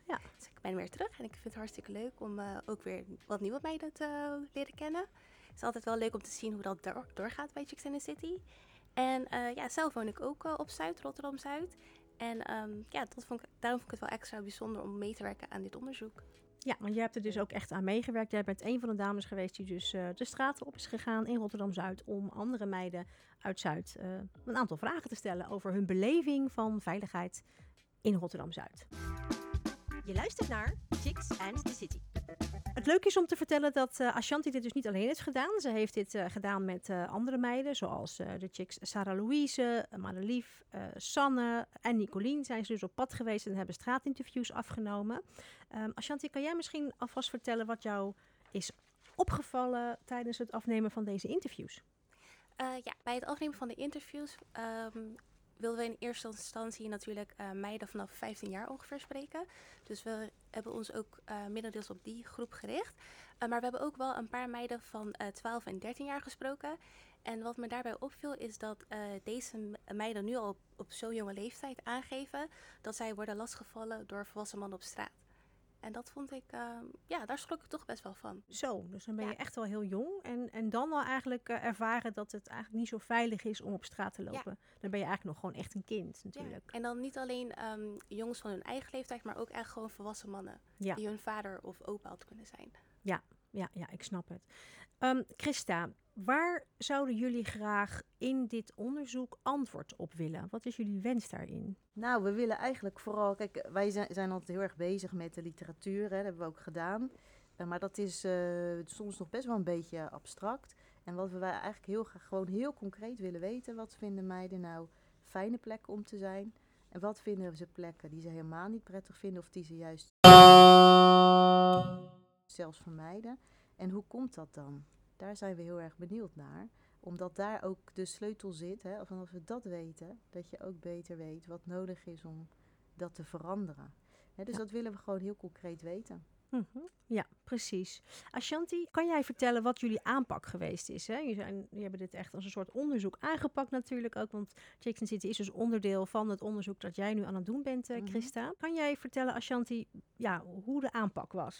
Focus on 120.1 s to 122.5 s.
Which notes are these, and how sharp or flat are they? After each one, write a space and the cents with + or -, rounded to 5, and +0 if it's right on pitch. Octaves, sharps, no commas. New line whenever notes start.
F#3 -25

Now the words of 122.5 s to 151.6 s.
zelfs vermijden? En hoe komt dat dan? Daar zijn we heel erg benieuwd naar omdat daar ook de sleutel zit, hè, als we dat weten, dat je ook beter weet wat nodig is om dat te veranderen. Hè, dus ja. dat willen we gewoon heel concreet weten. Mm -hmm. Ja, precies. Ashanti, kan jij vertellen wat jullie aanpak geweest is? Hè? Jullie, zijn, jullie hebben dit echt als een soort onderzoek aangepakt natuurlijk ook, want Jackson City is dus onderdeel van het onderzoek dat jij nu aan het doen bent, uh, Christa. Mm -hmm. Kan jij vertellen, Ashanti, ja, hoe de aanpak was?